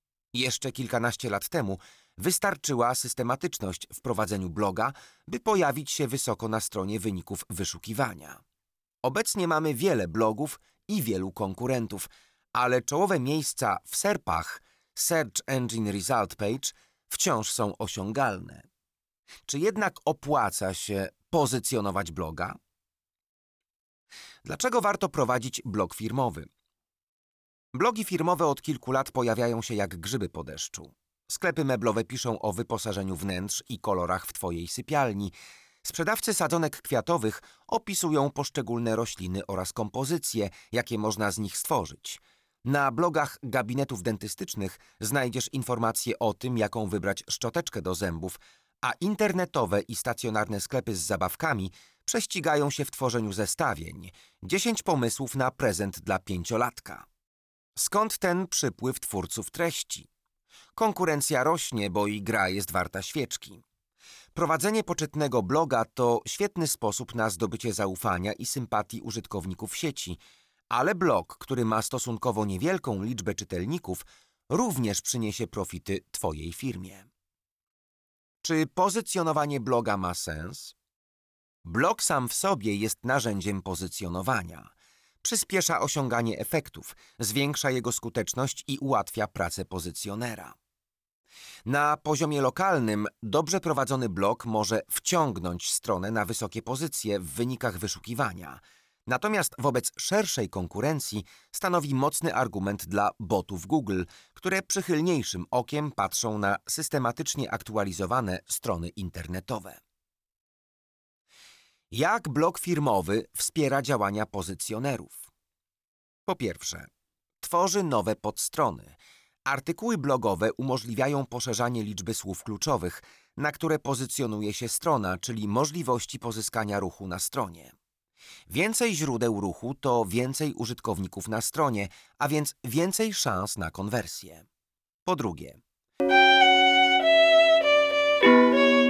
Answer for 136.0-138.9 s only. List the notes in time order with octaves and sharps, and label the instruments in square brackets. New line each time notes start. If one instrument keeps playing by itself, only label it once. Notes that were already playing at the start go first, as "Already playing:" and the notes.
Already playing: [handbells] C#4 F#4 C#5
[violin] G5
F#5
E5
D5
D5
[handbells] B3 E4 G4 [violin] B4
[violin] C#5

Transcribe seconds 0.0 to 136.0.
Jeszcze kilkanaście lat temu wystarczyła systematyczność w prowadzeniu bloga, by pojawić się wysoko na stronie wyników wyszukiwania. Obecnie mamy wiele blogów i wielu konkurentów, ale czołowe miejsca w SERPach, Search Engine Result Page, wciąż są osiągalne. Czy jednak opłaca się pozycjonować bloga? Dlaczego warto prowadzić blog firmowy? Blogi firmowe od kilku lat pojawiają się jak grzyby po deszczu. Sklepy meblowe piszą o wyposażeniu wnętrz i kolorach w Twojej sypialni. Sprzedawcy sadzonek kwiatowych opisują poszczególne rośliny oraz kompozycje, jakie można z nich stworzyć. Na blogach gabinetów dentystycznych znajdziesz informacje o tym, jaką wybrać szczoteczkę do zębów, a internetowe i stacjonarne sklepy z zabawkami prześcigają się w tworzeniu zestawień. 10 pomysłów na prezent dla pięciolatka. Skąd ten przypływ twórców treści? Konkurencja rośnie, bo i gra jest warta świeczki. Prowadzenie poczytnego bloga to świetny sposób na zdobycie zaufania i sympatii użytkowników sieci, ale blog, który ma stosunkowo niewielką liczbę czytelników, również przyniesie profity Twojej firmie. Czy pozycjonowanie bloga ma sens? Blog sam w sobie jest narzędziem pozycjonowania. Przyspiesza osiąganie efektów, zwiększa jego skuteczność i ułatwia pracę pozycjonera. Na poziomie lokalnym dobrze prowadzony blog może wciągnąć stronę na wysokie pozycje w wynikach wyszukiwania. Natomiast wobec szerszej konkurencji stanowi mocny argument dla botów Google, które przychylniejszym okiem patrzą na systematycznie aktualizowane strony internetowe. Jak blog firmowy wspiera działania pozycjonerów? Po pierwsze, tworzy nowe podstrony. Artykuły blogowe umożliwiają poszerzanie liczby słów kluczowych, na które pozycjonuje się strona, czyli możliwości pozyskania ruchu na stronie. Więcej źródeł ruchu to więcej użytkowników na stronie, a więc więcej szans na konwersję. Po drugie,